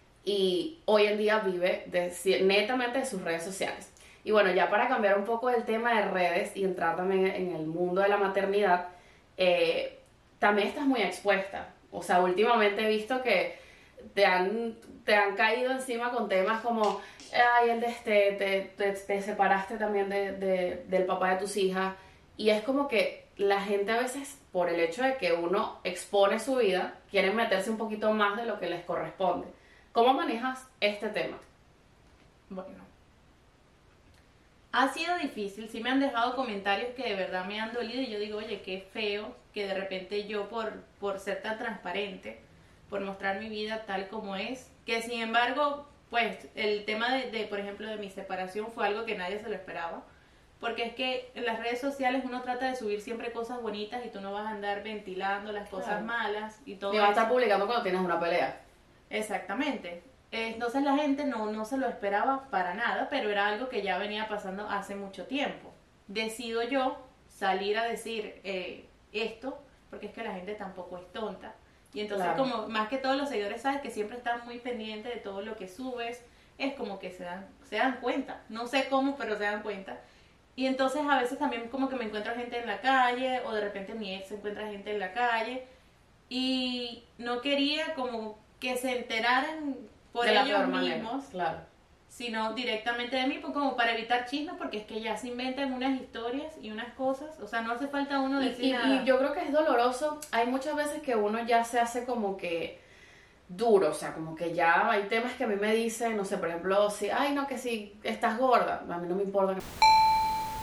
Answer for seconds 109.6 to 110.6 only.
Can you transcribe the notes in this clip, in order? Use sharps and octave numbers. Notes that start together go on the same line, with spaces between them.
A5